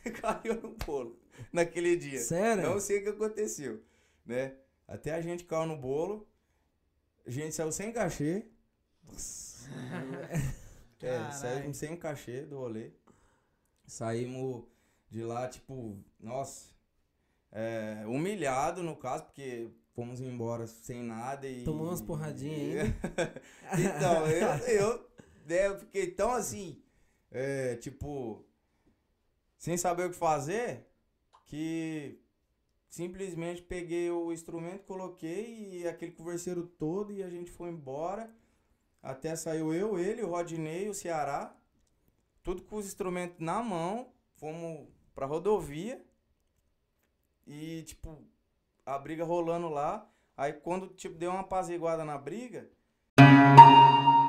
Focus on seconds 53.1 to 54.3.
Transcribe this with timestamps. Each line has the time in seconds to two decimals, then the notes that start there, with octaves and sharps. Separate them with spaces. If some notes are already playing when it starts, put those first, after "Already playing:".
53.18 C#3
53.57 A#5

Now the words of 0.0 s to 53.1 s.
caiu no bolo naquele dia. Sério? Não sei o que aconteceu, né? Até a gente caiu no bolo, a gente saiu sem cachê. É, Caralho. saímos sem cachê do rolê. Saímos de lá, tipo, nossa, é, humilhado no caso, porque fomos embora sem nada e. Tomou umas porradinhas então, eu, eu, né, eu fiquei tão assim, é, tipo, sem saber o que fazer, que simplesmente peguei o instrumento, coloquei e aquele converseiro todo e a gente foi embora. Até saiu eu, ele, o Rodney, o Ceará, tudo com os instrumentos na mão, fomos pra rodovia. E, tipo, a briga rolando lá. Aí quando, tipo, deu uma apaziguada na briga,